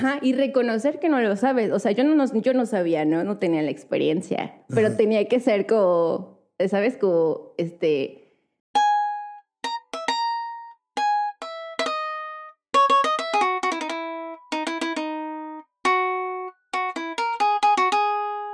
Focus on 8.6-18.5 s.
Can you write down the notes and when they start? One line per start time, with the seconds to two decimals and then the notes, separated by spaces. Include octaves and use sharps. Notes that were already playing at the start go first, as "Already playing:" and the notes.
8.75 G#5
9.64 A#5
9.93 E5
10.08 A#5
10.97 G#5
11.42 E5
11.79 E5
11.86 D#5
12.74 C#5
12.90 C#5
13.04 D#5
13.19 E5
13.34 G#4
13.41 F#4
13.63 F#4
13.72 E4
13.81 D#4
13.89 E4
14.52 D#4
14.67 E4
14.81 E4
14.96 D#4
15.85 F#4
16.73 F#4
16.96 E4
17.18 A#4
17.40 G#4
17.63 G#4
17.77 F#4
17.92 G#4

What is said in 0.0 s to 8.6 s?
ajá, y reconocer que no lo sabes. O sea, yo no, nos- yo no sabía, ¿no? No tenía la experiencia, pero tenía que ser como, ¿sabes? Como, este,